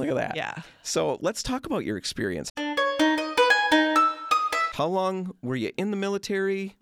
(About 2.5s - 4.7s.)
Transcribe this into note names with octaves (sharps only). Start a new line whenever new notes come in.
D4
C#5
D#4
D#5
B4
G#5
D#4
E6
D#6
E5